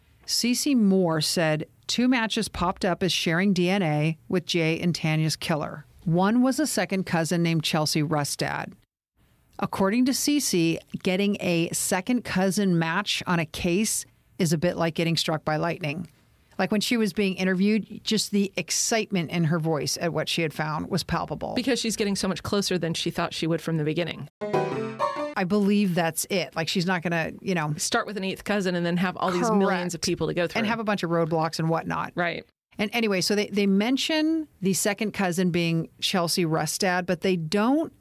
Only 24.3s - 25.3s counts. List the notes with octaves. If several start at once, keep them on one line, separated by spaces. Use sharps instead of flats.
G#3
D#3 F#3 D#4 F#4 G4 B4
C3 A3
C#5 D5 A#5 C6 C#6
D4 D5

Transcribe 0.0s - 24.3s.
Cece Moore said two matches popped up as sharing DNA with Jay and Tanya's killer. One was a second cousin named Chelsea Rustad. According to Cece, getting a second cousin match on a case is a bit like getting struck by lightning. Like when she was being interviewed, just the excitement in her voice at what she had found was palpable. Because she's getting so much closer than she thought she would from the beginning.